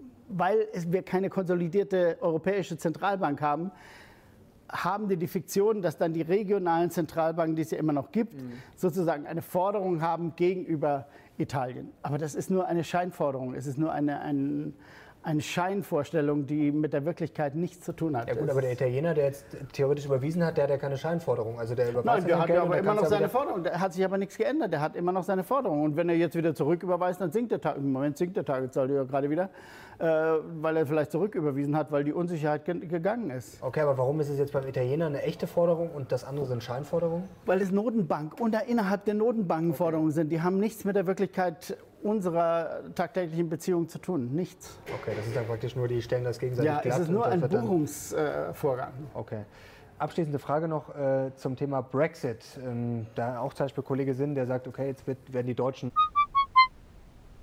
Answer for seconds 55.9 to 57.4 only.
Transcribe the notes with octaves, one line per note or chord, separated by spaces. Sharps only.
D#6
D6
C#6
C6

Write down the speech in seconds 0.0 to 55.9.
weil wir keine konsolidierte europäische Zentralbank haben, haben die die Fiktion, dass dann die regionalen Zentralbanken, die es ja immer noch gibt, mhm. sozusagen eine Forderung haben gegenüber Italien. Aber das ist nur eine Scheinforderung. Es ist nur eine, ein, eine Scheinvorstellung, die mit der Wirklichkeit nichts zu tun hat. Ja gut, aber der Italiener, der jetzt theoretisch überwiesen hat, der hat ja keine Scheinforderung. Also der überweist Nein, der hat ja aber immer noch seine Forderung. Der hat sich aber nichts geändert. Der hat immer noch seine Forderung. Und wenn er jetzt wieder zurücküberweist, dann sinkt der Tag. Im Moment sinkt der Tageszahl ja gerade wieder, äh, weil er vielleicht zurücküberwiesen hat, weil die Unsicherheit ge gegangen ist. Okay, aber warum ist es jetzt beim Italiener eine echte Forderung und das andere sind Scheinforderungen? Weil es Notenbank und innerhalb der Notenbanken okay. Forderungen sind. Die haben nichts mit der Wirklichkeit unserer tagtäglichen Beziehung zu tun. Nichts. Okay, das ist dann praktisch nur, die stellen das gegenseitig. Ja, es ist nur ein Buchungsvorgang. Äh, okay. Abschließende Frage noch äh, zum Thema Brexit. Ähm, da auch zum Beispiel Kollege Sinn, der sagt, okay, jetzt wird, werden die Deutschen